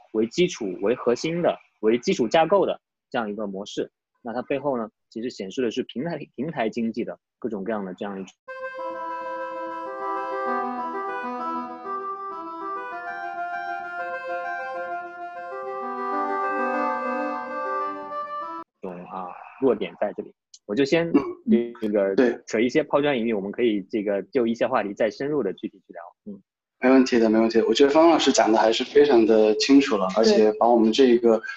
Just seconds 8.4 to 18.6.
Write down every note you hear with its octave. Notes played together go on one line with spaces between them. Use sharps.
C5
C5
E4
E4
C5
E4
C5
E4
C5
G4
E4
C5
G4
B3
B3
E4
G4
B4
B3
E4
B3
B3
G4
G4
G4
E4
E4
G4
B4
F4
G5
F4
F4
G5
F4
F4
C5
C5
F4
G5
C5
F4
F4
F4
F4
C5
G4
G4
B3
G4
D4
G4
C5
B3
D4
C5
B3
D4
C5
D4
G4
D5
D5
D5
D5
E4